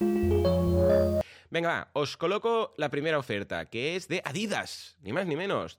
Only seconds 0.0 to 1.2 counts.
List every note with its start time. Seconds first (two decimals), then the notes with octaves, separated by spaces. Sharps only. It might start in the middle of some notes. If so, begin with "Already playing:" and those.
0.01 G#3 F4
0.16 F4
0.23 F2
0.31 G#4
0.45 F3 C#5
0.67 F2
0.89 G#3 D#5